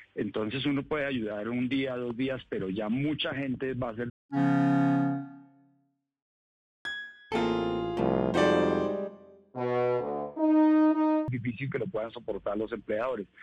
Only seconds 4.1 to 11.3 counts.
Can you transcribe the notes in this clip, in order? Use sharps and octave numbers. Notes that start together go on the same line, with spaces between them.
C#3 F3 B3 C#4
G#6
A1 A#3 C4 F4 G#4 A4
C2 A2 F3
C2 F2 G3 G#3 D#4 F#4 C5 D5
B2
D2
D#4
D#4